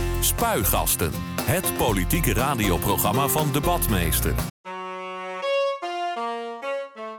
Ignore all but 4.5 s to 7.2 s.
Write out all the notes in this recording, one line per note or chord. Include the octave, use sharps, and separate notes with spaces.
F#3
C#5
F4
A#3
C#4
A3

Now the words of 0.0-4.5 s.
Spuigasten. Het politieke radioprogramma van Debatmeester.